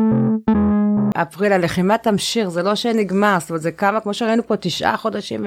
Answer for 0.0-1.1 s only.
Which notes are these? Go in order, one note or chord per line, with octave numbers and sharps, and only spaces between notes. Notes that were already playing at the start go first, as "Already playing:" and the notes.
Already playing: A3
C3
A3
E2 G#3
C3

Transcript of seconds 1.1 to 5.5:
אפריל הלחימה תמשיך, זה לא שנגמר, זאת אומרת זה כמה, כמו שראינו פה, תשעה חודשים